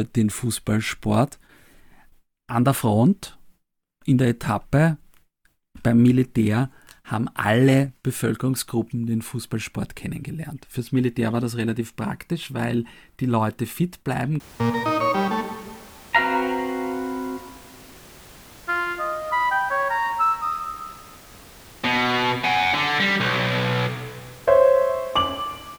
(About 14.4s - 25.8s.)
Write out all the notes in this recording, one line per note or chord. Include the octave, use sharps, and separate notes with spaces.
A#2
A#4
D#4
C#5
G3
A3
C4 F#4 B4 F5 A#5
F4
D#5
B5
G5
C#5
A#5
E6
D#6
B2
F#5 G#5
D3
G3
B1
C5 C#5 E5
D6 F#7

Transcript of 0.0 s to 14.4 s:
den Fußballsport. An der Front, in der Etappe, beim Militär haben alle Bevölkerungsgruppen den Fußballsport kennengelernt. Fürs Militär war das relativ praktisch, weil die Leute fit bleiben